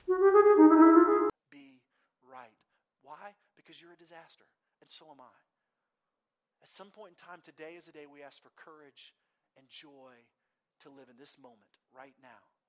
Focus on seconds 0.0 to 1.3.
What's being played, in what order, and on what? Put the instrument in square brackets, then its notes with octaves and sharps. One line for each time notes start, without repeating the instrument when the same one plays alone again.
[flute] F#4
G4
G#4
G#4
D#4
E4
D#4
E4
F4
G#4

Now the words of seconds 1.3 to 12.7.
be right. Why? Because you're a disaster, and so am I. At some point in time, today is the day we ask for courage and joy to live in this moment, right now.